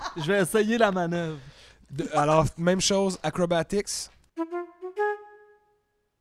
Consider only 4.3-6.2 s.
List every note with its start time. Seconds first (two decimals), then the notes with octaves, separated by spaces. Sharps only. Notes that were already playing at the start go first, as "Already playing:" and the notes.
4.37 E4
4.51 F4
4.82 F#4
4.97 G#4